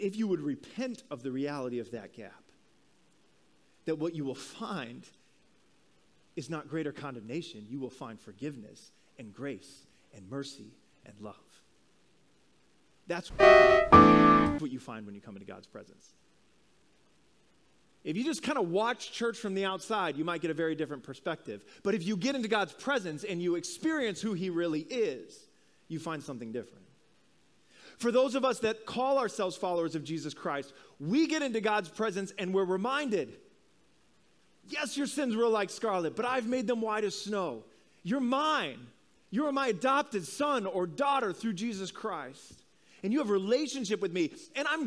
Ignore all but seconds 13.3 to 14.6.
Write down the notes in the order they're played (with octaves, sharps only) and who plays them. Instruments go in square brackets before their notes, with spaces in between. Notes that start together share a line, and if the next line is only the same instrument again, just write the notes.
[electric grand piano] F#4 G4 [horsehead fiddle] D#5 E5
[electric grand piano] E3 A3 B3 [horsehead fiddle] D4 [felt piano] D6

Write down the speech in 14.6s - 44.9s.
what you find when you come into God's presence. If you just kind of watch church from the outside, you might get a very different perspective. But if you get into God's presence and you experience who He really is, you find something different. For those of us that call ourselves followers of Jesus Christ, we get into God's presence and we're reminded yes, your sins were like scarlet, but I've made them white as snow. You're mine. You are my adopted son or daughter through Jesus Christ. And you have a relationship with me. And I'm